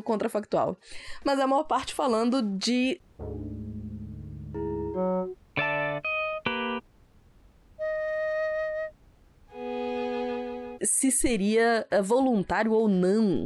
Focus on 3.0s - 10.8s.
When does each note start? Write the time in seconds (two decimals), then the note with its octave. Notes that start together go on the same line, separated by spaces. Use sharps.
3.19 D2 G#2
4.54 E4 G#4 A#5
4.94 F#3 F#4
5.57 D3 D5 E5 A5
6.05 D#5
6.46 A#3 G4 B4
7.79 D#5
9.53 B3 G#4